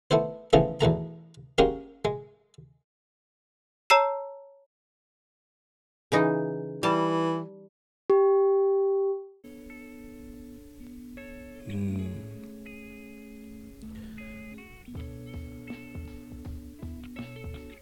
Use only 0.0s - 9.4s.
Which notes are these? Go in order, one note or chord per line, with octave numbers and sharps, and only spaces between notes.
A3 B3 E4 C5
C#3 E3 F3 A3 B3
E2 B2 A3 A#5
G#3 A#3 C#4 F#4 G4 A#4
G#3
C#5 A5 A#5 E6 C7 E7
C#3 E3 D#4
E3 G3 A5
G4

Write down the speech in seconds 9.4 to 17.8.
うん。